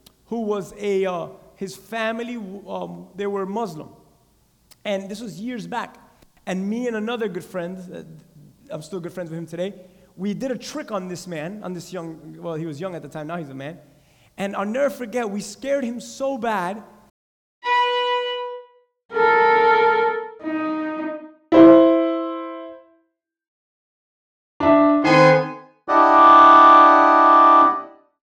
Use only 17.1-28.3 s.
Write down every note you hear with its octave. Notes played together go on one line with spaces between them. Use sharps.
B4 B5
A4 A#4
D#4
E4 C5
D4 E5
D#3 B3 C4 A4 C5 G#5 C6
D4 E4 G4 D5 D#5 F#5